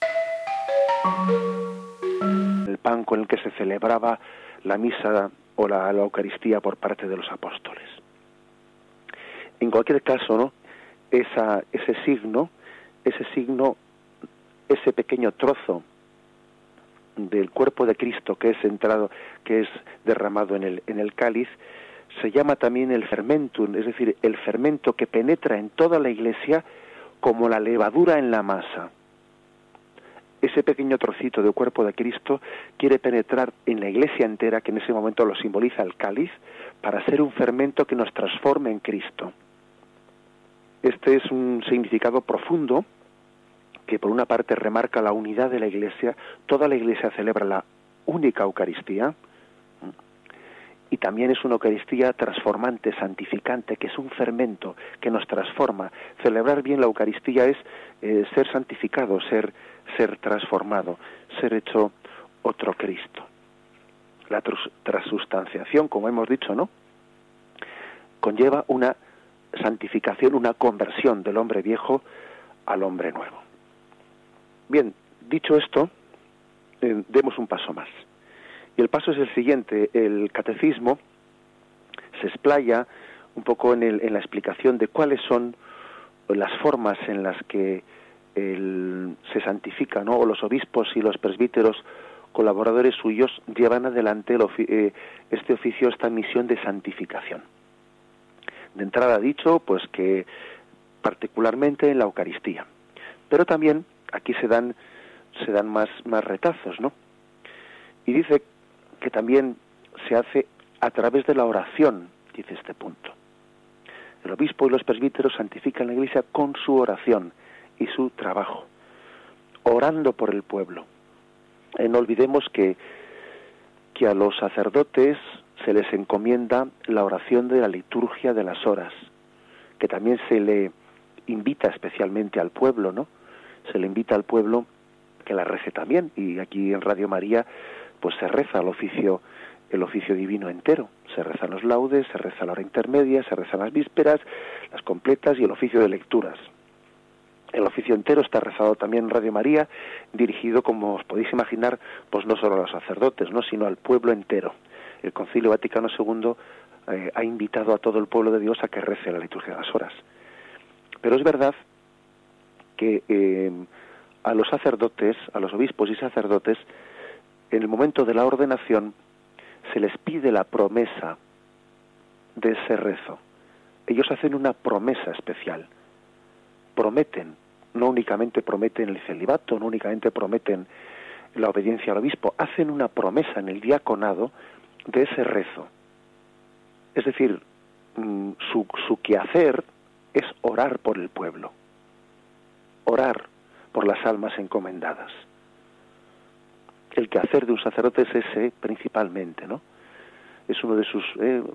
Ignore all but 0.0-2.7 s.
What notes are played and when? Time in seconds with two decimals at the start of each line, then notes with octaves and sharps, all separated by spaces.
0.02 E5
0.47 G5
0.68 C#5
0.89 A#5
1.05 F#3
1.29 A#4
2.02 F#4
2.21 G3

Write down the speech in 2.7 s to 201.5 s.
el pan con el que se celebraba la misa o la, Eucaristía por parte de los apóstoles. En cualquier caso, ¿no? Esa, ese signo, ese signo, ese pequeño trozo del cuerpo de Cristo que es entrado, que es derramado en el, en el cáliz, se llama también el fermentum, es decir, el fermento que penetra en toda la iglesia como la levadura en la masa ese pequeño trocito del cuerpo de Cristo quiere penetrar en la iglesia entera, que en ese momento lo simboliza el cáliz, para ser un fermento que nos transforme en Cristo. Este es un significado profundo que por una parte remarca la unidad de la iglesia, toda la iglesia celebra la única Eucaristía, y también es una Eucaristía transformante, santificante, que es un fermento que nos transforma. Celebrar bien la Eucaristía es eh, ser santificado, ser ser transformado, ser hecho otro Cristo. La transustanciación, como hemos dicho, ¿no? Conlleva una santificación, una conversión del hombre viejo al hombre nuevo. Bien, dicho esto, eh, demos un paso más. Y el paso es el siguiente, el catecismo se explaya un poco en, en la explicación de cuáles son las formas en las que se santifica, ¿no? O los obispos y los presbíteros colaboradores suyos llevan adelante eh, este oficio, esta misión de santificación. De entrada dicho, pues que particularmente en la Eucaristía, pero también aquí se dan se dan más más retazos, ¿no? Y dice que también se hace a través de la oración, dice este punto. El obispo y los presbíteros santifican la iglesia con su oración y su trabajo, orando por el pueblo. Y no olvidemos que, que a los sacerdotes se les encomienda la oración de la liturgia de las horas, que también se le invita especialmente al pueblo, ¿no? Se le invita al pueblo que la rece también, y aquí en Radio María pues se reza el oficio el oficio divino entero. Se rezan los laudes, se reza la hora intermedia, se rezan las vísperas, las completas y el oficio de lecturas. El oficio entero está rezado también en Radio María, dirigido, como os podéis imaginar, pues no solo a los sacerdotes, no, sino al pueblo entero. El Concilio Vaticano II eh, ha invitado a todo el pueblo de Dios a que rece la liturgia de las horas. Pero es verdad que eh, a los sacerdotes, a los obispos y sacerdotes, en el momento de la ordenación, se les pide la promesa de ese rezo. Ellos hacen una promesa especial. Prometen, no únicamente prometen el celibato, no únicamente prometen la obediencia al obispo, hacen una promesa en el diaconado de ese rezo. Es decir, mm, su, su quehacer es orar por el pueblo, orar por las almas encomendadas el quehacer de un sacerdote es ese principalmente, ¿no? Es uno de sus, eh,